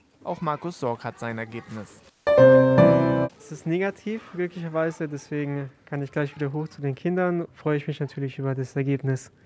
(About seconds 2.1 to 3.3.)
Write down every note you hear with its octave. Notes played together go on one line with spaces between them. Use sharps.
D5
C3 C5
E3 D5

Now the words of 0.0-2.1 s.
Auch Markus Sorg hat sein Ergebnis.